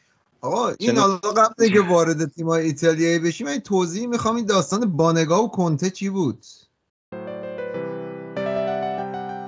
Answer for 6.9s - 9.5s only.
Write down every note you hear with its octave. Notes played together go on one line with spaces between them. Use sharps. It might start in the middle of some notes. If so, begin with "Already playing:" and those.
A2 F#3 C5
D5
C5
B4
C3 E3 G3 B4
C3 G3 D5
E5
E5
F#5
F#5
C3 G3 G5
F#5
G5